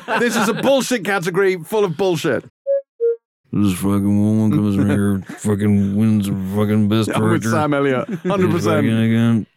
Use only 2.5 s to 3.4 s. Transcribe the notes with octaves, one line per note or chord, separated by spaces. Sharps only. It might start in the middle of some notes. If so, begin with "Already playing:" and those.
C#5
A#4